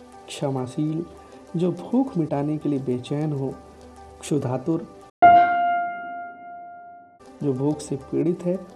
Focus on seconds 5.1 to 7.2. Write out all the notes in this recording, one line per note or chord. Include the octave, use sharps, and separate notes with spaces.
F5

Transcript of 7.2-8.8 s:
जो भूख से पीड़ित है